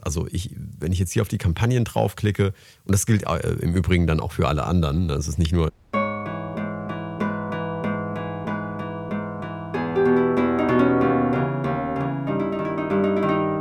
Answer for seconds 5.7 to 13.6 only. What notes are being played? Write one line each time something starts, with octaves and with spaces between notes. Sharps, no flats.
G#2 C#5
E3
G#2
E3
G#2 B4
E3
G#2
E3
G#2 B4
E3
G#2
E3
E2 G#4
G4
B2
E4
E2 E4
D#4
B2
C#4
D#2
C#3 E3
D#2
C#3 E3
G2 D#4
E4
D#4
D#3
E4
D#4
G2 E4
D#4
E4
D#3
D#4